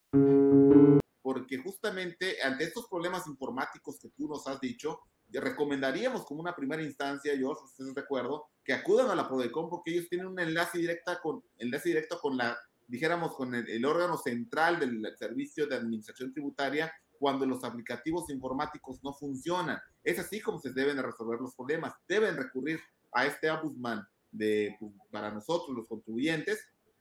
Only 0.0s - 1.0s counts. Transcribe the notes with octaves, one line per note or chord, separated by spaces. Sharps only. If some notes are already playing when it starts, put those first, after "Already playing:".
C#3
C#3
D3